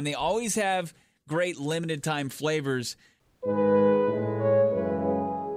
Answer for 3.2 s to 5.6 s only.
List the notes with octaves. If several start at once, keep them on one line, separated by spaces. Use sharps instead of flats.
G#2 D#3 G#3 B4
A2 G#3
C#5
F#2 C#3 E3 G#3 B4
G#4